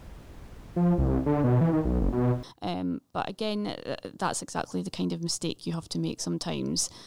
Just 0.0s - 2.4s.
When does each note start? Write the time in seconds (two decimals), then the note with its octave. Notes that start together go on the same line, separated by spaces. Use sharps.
0.76 F3
0.98 C2
1.26 D3
1.44 B2
1.61 E3
1.73 D#3
1.84 B1
2.01 F#1
2.13 B2